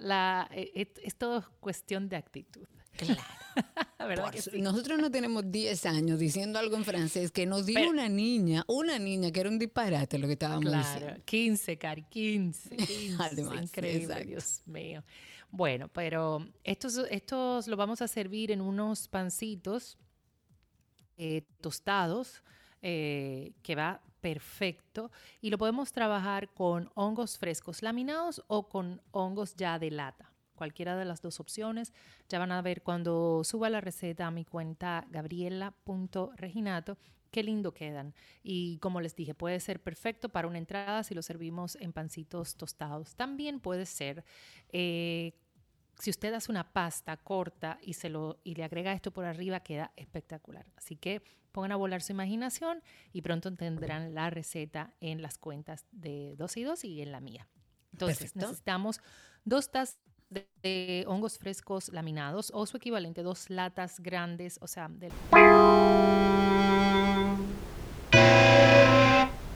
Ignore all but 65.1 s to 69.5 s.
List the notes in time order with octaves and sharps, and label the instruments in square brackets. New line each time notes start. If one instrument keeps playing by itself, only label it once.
[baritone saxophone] G3 [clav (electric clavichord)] E4 F4 G#4
[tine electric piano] A#2 [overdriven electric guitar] C4 B4 [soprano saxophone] E4 [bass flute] C#5